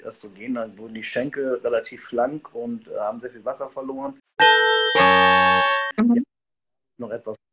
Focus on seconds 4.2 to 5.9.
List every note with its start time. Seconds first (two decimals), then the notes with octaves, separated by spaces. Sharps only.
4.40 A4 B4 A5 G6 A#6 G7
4.95 F#2 A#4 C#5 G#5 A5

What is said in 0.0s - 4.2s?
Östrogen. Dann wurden die Schenkel relativ schlank und äh, haben sehr viel Wasser verloren.